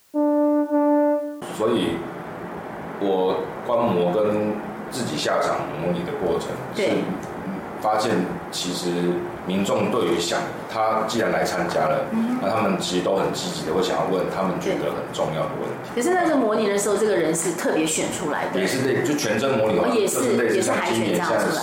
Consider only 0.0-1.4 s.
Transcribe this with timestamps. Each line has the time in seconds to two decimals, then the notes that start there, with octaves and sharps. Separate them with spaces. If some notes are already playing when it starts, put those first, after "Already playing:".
0.15 D4
0.69 D4